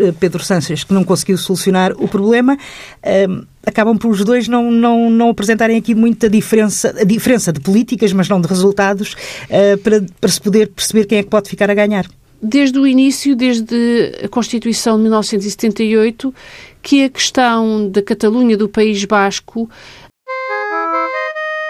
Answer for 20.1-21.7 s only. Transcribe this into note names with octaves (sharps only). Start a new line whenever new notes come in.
C5
G#4
E4
C5
D#5
D#5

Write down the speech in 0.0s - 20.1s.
eh, Pedro Sánchez que não conseguiu solucionar o problema. Um, acabam por os dois não, não, não apresentarem aqui muita diferença, a diferença de políticas, mas não de resultados, uh, para, para se poder perceber quem é que pode ficar a ganhar desde o início, desde a Constituição de 1978, que a questão da Catalunha, do País Basco,